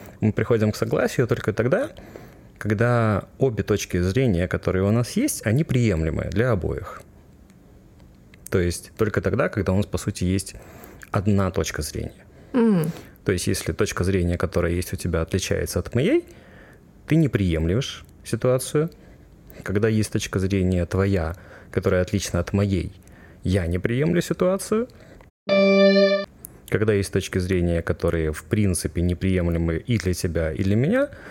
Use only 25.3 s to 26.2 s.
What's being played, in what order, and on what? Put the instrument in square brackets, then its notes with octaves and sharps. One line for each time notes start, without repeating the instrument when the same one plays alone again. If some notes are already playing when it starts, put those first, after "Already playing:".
[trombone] G3 [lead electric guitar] D5